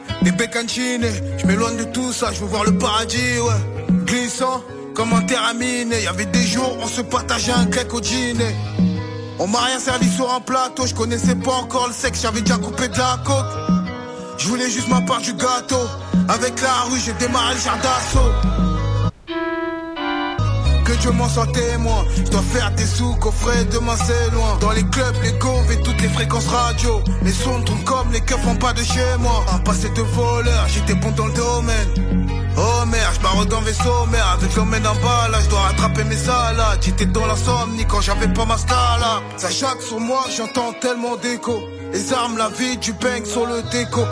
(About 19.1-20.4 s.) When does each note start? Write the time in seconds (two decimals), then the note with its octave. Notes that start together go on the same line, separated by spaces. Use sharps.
19.28 E4 F4
19.96 D4 F4 D5 F#5 G5 B5